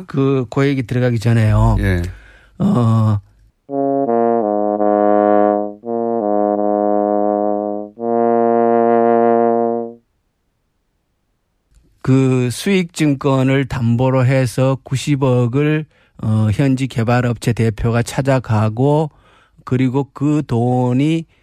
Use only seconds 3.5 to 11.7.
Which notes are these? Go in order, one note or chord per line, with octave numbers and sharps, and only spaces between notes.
C#3
A#2
G#2
G#2
A#2
G#2
G#2
A#2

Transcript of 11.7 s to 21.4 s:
그 수익 증권을 담보로 해서 90억을 어, 현지 개발업체 대표가 찾아가고 그리고 그 돈이